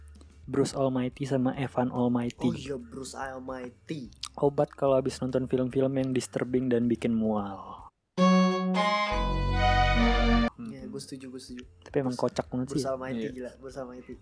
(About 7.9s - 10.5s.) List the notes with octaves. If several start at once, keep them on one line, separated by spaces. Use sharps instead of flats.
F#3 C#5
G#3 C6
F#1 B4
D#5 F#5
A#3 D5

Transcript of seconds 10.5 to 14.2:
Mhm. Ya gue setuju gue setuju. Tapi emang kocak banget sih. Bruce Almighty Iya. gila. Bruce Almighty.